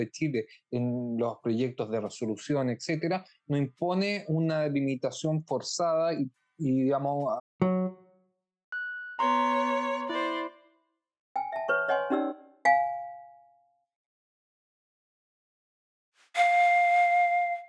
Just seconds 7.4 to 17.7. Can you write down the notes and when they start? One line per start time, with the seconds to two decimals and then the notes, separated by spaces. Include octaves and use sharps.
7.62 F#3
8.72 F#6
9.19 B3 C#5 A#5 C6
10.09 E4 C5 D5
11.36 G5 G#5
11.52 E5 A5
11.68 B4 C#5 C#6
11.88 C#5 D#5 F#5 G#5 C6
12.10 C#4 D#4 G4 D5 E6
12.65 F5 G#5
16.36 F5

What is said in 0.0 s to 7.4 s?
de Chile, en los proyectos de resolución, etcétera, no impone una limitación forzada y, digamos,